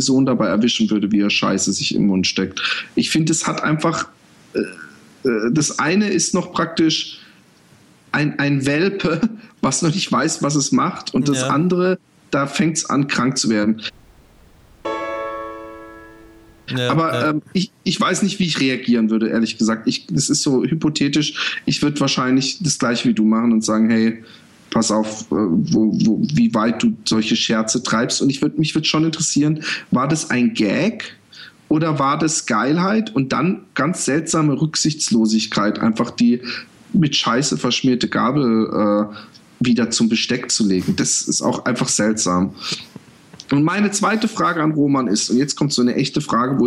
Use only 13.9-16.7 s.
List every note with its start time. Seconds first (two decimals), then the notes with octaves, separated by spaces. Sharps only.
14.85 E4 A4 C#5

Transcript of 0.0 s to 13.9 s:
Sohn dabei erwischen würde, wie er Scheiße sich im Mund steckt. Ich finde, es hat einfach, äh, äh, das eine ist noch praktisch ein, ein Welpe, was noch nicht weiß, was es macht, und das Ja. andere, da fängt es an, krank zu werden.